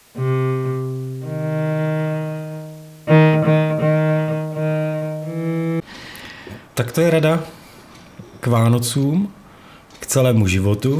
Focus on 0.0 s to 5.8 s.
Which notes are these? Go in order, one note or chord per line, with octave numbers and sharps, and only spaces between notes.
C3
D#3
D#3
D#3
D#3
D#3
E3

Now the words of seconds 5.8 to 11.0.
tak to je rada k Vánocům, k celému životu